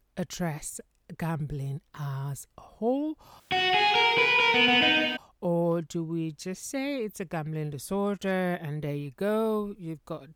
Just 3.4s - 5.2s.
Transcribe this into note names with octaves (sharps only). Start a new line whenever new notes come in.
F#4
G#4
A#4
B4
A#4
B3
B3
D#4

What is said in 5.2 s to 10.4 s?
or do we just say it's a gambling disorder and there you go, you've got